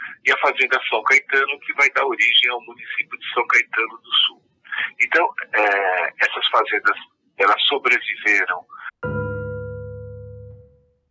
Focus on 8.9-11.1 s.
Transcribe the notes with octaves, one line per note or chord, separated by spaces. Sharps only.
D2 G#2 B4 F6